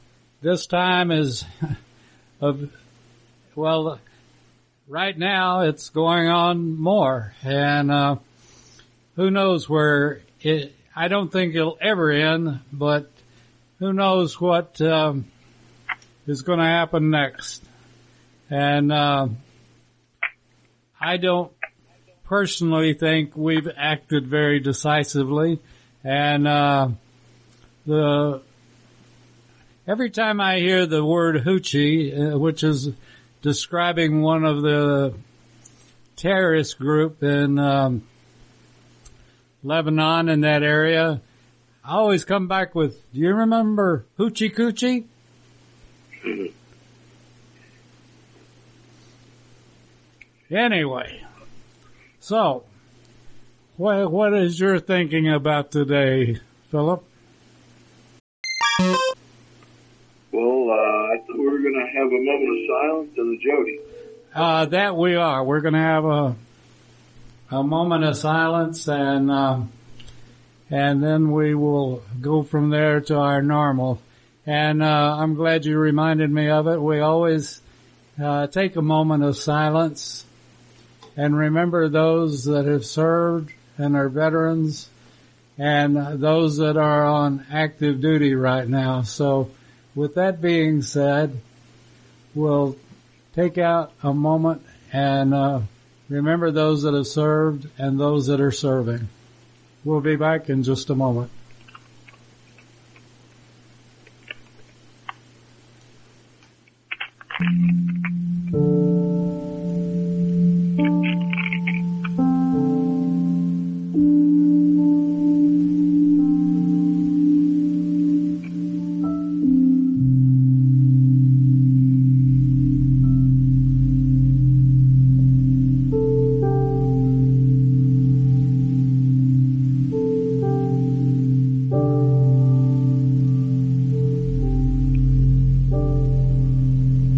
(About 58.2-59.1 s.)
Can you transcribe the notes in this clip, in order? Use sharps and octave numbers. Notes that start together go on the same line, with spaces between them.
C7
A#5 D6 G#6
F#3
C5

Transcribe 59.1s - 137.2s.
Well, uh, I thought we were going to have a moment of silence in the Jody. Uh, that we are. We're going to have a a moment of silence, and um, and then we will go from there to our normal. And uh, I'm glad you reminded me of it. We always uh, take a moment of silence and remember those that have served and are veterans, and those that are on active duty right now. So with that being said, we'll take out a moment and uh, remember those that have served and those that are serving. We'll be back in just a moment.